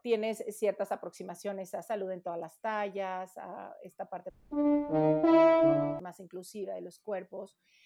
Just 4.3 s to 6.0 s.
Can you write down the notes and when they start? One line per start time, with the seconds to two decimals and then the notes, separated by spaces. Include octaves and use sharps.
4.51 D4
4.89 D#3
5.23 E4
5.62 D3